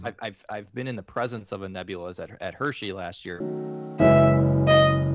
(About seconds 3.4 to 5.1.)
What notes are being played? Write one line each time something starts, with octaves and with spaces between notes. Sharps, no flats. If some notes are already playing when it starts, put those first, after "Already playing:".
Already playing: D#3 F#3 A3 C#4 F#4
F#1 F#2 E3 G#3 C#4 E5
D#5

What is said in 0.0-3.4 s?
awesome. I've, I've I've been in the presence of a NebulaZ at at Hershey last year,